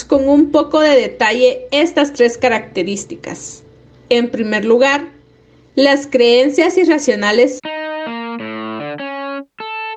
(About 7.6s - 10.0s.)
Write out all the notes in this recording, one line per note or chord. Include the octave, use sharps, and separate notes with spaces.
D#4
A#3
A2
D3
C#4
A4